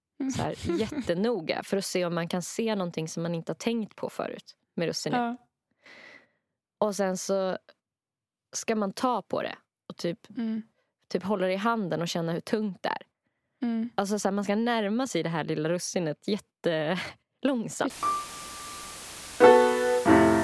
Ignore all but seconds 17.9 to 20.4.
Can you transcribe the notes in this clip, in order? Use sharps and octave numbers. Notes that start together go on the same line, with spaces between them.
D6
B3 F#4 A4
F2 A2 C3